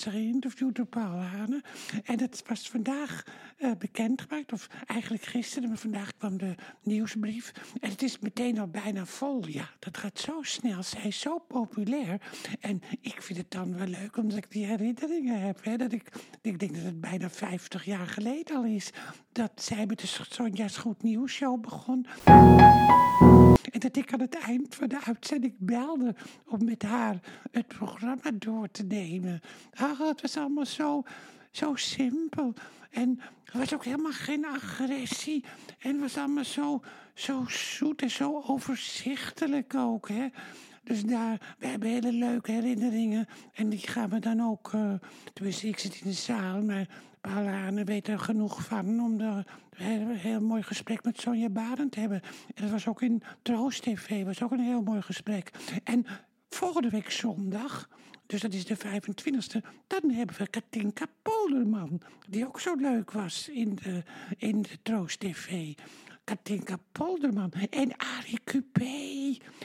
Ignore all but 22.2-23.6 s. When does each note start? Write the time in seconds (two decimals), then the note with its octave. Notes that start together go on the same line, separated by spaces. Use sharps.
22.27 E2 B2 F#3 A#3 G#5
22.59 G#5
22.89 B5
23.21 E2 B2 F#3 A#3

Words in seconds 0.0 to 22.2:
ze geïnterviewd door Paul Hane. En dat was vandaag uh, bekendgemaakt, of eigenlijk gisteren, maar vandaag kwam de nieuwsbrief. En het is meteen al bijna vol. Ja, dat gaat zo snel. Zij is zo populair. En ik vind het dan wel leuk, omdat ik die herinneringen heb. Hè, dat ik, ik denk dat het bijna 50 jaar geleden al is dat zij met de Sonja's Goed Nieuws show begon.